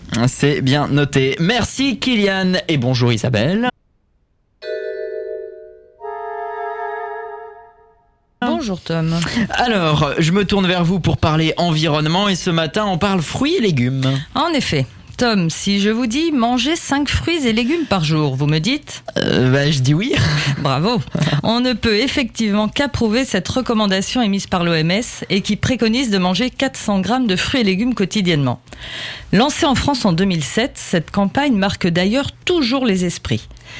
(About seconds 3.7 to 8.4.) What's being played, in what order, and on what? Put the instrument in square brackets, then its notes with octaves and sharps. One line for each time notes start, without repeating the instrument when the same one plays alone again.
[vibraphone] F#4 G4 A4 B4 D#5
[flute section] G#4 A4 F5 A#5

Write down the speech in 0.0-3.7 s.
C'est bien noté. Merci Kylian et bonjour Isabelle.